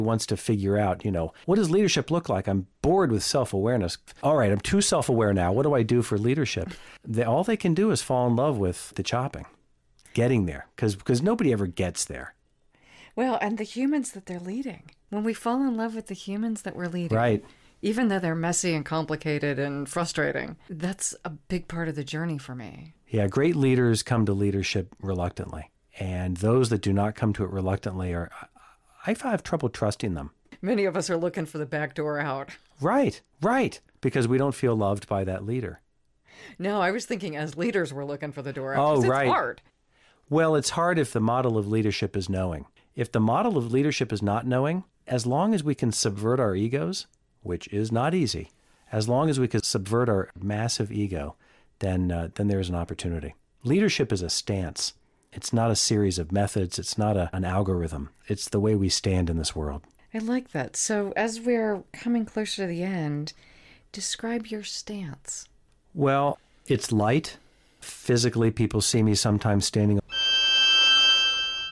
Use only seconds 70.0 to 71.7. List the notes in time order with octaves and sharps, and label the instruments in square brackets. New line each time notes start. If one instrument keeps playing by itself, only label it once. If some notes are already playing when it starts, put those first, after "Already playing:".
[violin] E6 G6